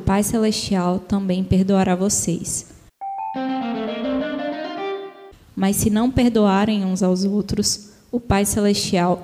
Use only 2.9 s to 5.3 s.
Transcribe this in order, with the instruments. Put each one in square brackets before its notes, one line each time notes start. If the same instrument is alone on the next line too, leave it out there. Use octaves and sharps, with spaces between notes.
[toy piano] G5
A5
[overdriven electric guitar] C4 [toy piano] G5
[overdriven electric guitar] C4
[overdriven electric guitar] A#3 [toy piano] F5
[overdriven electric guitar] A3
[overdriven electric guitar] A#3 [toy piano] D#5
[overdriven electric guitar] C4 [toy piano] D5
[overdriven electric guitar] D4 [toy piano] D#5
[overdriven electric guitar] D4 [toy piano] F5
[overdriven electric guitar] D#4
F4
G4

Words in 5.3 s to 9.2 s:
Mas se não perdoarem uns aos outros, o Pai celestial